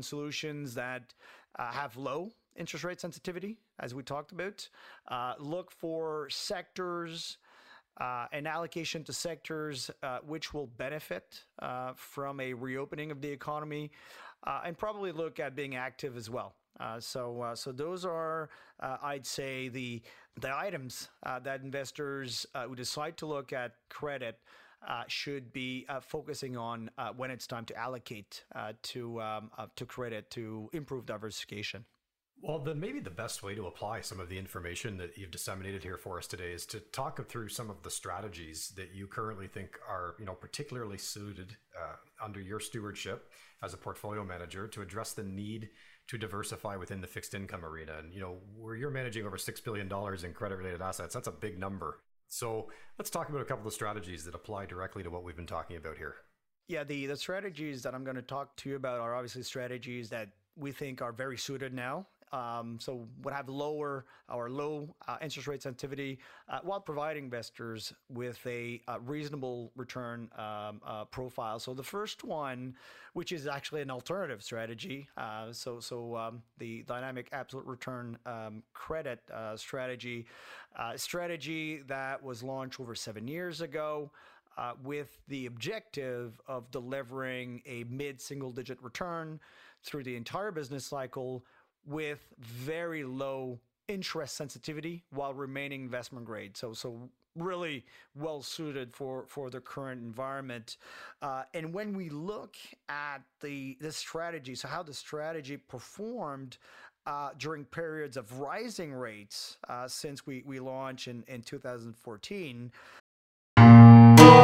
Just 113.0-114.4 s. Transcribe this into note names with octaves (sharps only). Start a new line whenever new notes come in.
A#2
D#3 B3